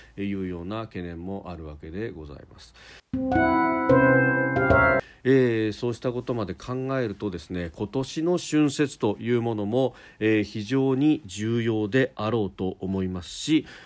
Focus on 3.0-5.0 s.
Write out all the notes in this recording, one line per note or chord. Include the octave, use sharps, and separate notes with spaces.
C4
E4 F#5
C3 C4 C#4 E4 B4 C5
G4 F5
A#4 C5 C#5 E5 F5